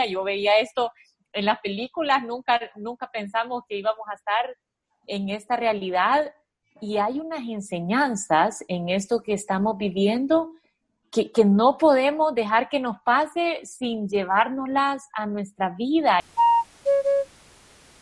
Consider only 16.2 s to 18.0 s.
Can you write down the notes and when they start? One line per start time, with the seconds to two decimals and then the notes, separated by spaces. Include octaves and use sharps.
16.37 A#5
16.86 C#5
17.04 C#5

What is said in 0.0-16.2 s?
Yo veía esto en las películas, nunca, nunca pensamos que íbamos a estar en esta realidad. Y hay unas enseñanzas en esto que estamos viviendo que, no podemos dejar que nos pase sin llevárnoslas a nuestra vida.